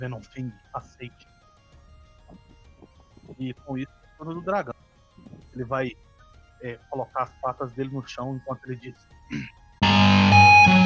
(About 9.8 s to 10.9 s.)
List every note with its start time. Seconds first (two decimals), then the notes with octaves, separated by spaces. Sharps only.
9.82 G2 A#5
10.32 G#5
10.67 F#3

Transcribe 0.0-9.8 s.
ver um fim, aceite. E com isso, o turno do dragão. Ele vai é, colocar as patas dele no chão enquanto ele diz: